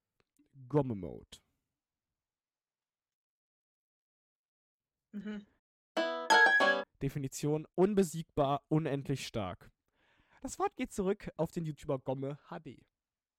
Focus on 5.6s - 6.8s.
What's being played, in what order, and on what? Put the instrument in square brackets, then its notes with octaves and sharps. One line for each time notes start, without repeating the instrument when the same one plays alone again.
[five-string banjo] B3 E4
[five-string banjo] A4 A#4 F#5 [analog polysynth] G#6
[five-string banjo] G5
G3 B3 C#4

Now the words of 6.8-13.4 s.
Definition unbesiegbar, unendlich stark. Das Wort geht zurück auf den YouTuber Gomme HD.